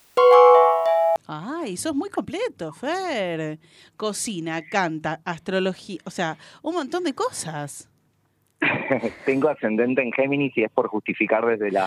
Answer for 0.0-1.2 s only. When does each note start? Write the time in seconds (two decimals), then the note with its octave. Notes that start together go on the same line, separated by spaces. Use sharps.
0.17 B4 F#5 C6 C#6
0.31 F#5 G#5 C#6 D6 E6
0.55 E5 B5
0.86 E5 G#5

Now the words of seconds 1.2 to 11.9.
Ay, sos muy completo, Fer. Cocina, canta, astrología, o sea, un montón de cosas. Tengo ascendente en Géminis y es por justificar desde la...